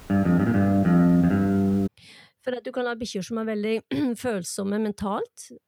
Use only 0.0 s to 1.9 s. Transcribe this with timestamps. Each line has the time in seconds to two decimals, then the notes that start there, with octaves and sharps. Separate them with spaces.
0.10 G2
0.25 F2
0.40 G2
0.46 A#2
0.54 G2
0.85 F2
1.24 F2
1.30 G2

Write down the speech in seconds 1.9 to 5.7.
For at du kan ha bikkjer som er veldig følsomme mentalt.